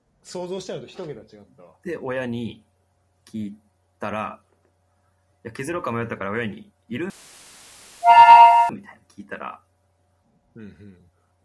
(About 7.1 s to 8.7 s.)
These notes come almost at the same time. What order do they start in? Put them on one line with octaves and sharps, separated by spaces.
F5 A#5 A5